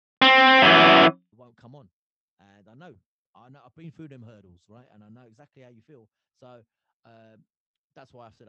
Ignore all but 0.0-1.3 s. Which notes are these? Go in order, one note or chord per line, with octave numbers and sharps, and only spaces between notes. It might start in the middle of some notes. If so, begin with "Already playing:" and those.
C4
F#2 E3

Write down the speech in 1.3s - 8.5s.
won't come on and i know I know I've been through them hurdles, right? And I know exactly how you feel. So um, that's why I said